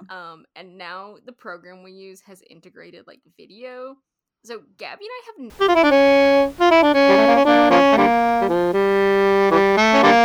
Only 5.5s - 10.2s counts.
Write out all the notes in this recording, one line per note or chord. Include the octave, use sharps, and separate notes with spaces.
G4
F4
E4
D4
C#4
F4
E4
D4
C#4
G3
A3
A#3
C#4
A#3 D4
F3 A#3 C#4
A3
D3 G3 A#3
G3
F3
G3
E3 G3
A3
C#4
D3 G3 A#3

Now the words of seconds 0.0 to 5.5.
Um and now the program we use has integrated like video. So Gabby and I have